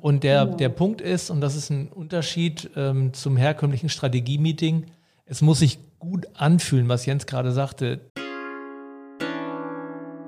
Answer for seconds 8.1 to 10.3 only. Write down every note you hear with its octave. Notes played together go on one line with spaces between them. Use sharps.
C#4 F4 G#4
E3 C#4 D4